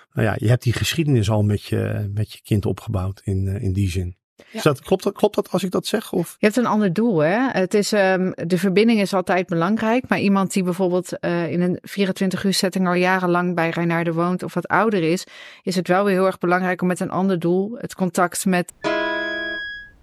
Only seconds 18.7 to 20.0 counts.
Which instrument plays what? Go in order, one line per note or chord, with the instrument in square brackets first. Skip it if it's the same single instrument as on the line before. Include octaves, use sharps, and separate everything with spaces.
[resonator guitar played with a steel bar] G#3 E4 F4 [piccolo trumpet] G#6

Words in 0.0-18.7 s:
nou ja, je hebt die geschiedenis al met je, met je kind opgebouwd in, eh, in die zin. Dat, klopt, dat, klopt dat als ik dat zeg? Of? Je hebt een ander doel, hè? Het is, um, de verbinding is altijd belangrijk. Maar iemand die bijvoorbeeld uh, in een 24 uur setting al jarenlang bij Reinaarde woont of wat ouder is, is het wel weer heel erg belangrijk om met een ander doel het contact met